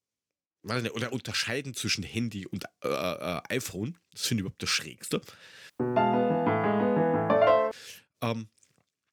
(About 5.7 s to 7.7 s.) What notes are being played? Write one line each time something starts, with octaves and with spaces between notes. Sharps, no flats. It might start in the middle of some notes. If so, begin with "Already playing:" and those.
B2
G#3 F5 A5
B3
E3
A2
G#3
B3
E3
A2
A3 D5
F5
C5 E5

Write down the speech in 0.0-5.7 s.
nicht, oder unterscheiden zwischen Handy und äh, äh, iPhone. Das finde ich überhaupt das Schrägste.